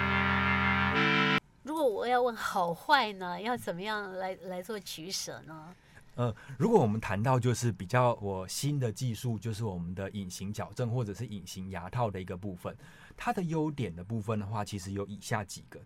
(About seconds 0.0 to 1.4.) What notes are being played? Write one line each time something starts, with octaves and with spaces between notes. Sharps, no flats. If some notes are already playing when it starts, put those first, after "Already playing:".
Already playing: F2 C3 G3
D3 G3 C4 E4